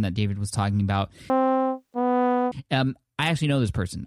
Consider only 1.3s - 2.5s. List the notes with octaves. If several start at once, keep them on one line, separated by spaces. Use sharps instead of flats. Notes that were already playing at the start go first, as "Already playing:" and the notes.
Already playing: C4
B3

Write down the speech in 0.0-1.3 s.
that David was talking about.